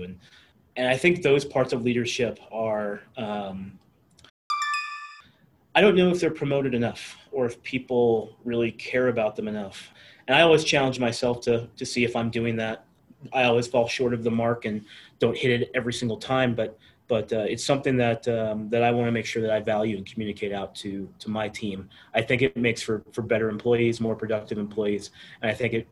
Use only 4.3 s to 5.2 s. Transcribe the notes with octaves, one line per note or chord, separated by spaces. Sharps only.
D6
A6
D#7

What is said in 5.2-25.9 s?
I don't know if they're promoted enough or if people really care about them enough and I always challenge myself to to see if I'm doing that. I always fall short of the mark and don't hit it every single time, but but uh, it's something that um, that I want to make sure that I value and communicate out to to my team. I think it makes for for better employees, more productive employees, and I think it,